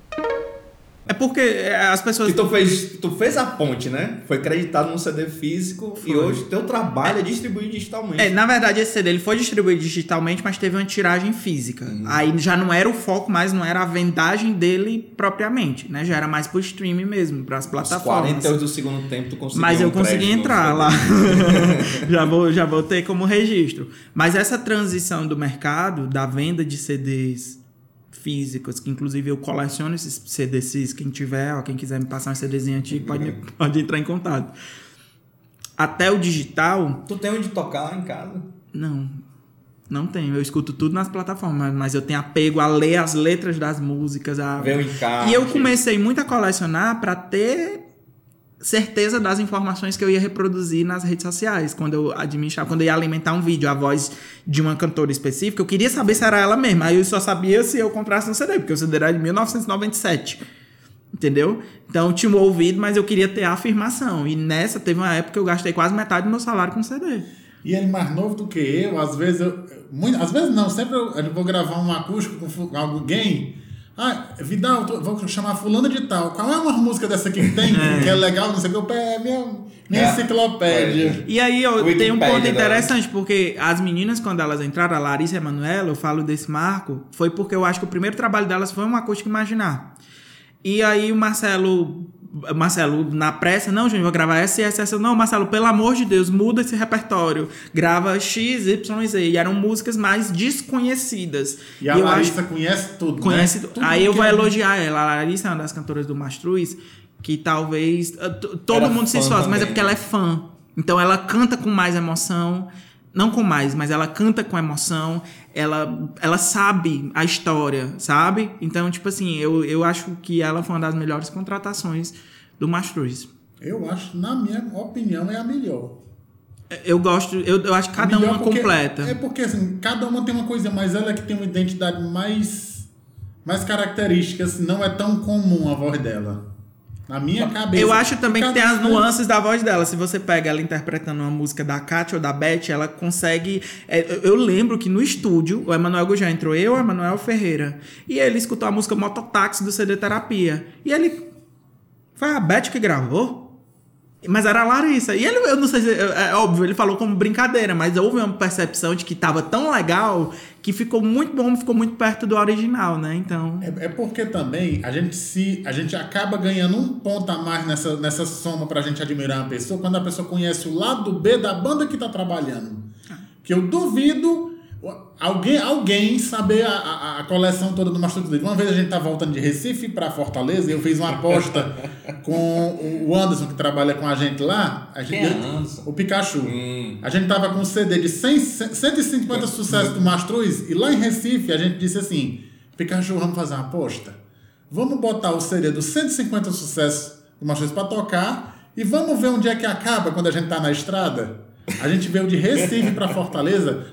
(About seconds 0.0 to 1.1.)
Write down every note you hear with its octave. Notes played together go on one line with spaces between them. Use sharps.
D#5
D#4
A#4
C#5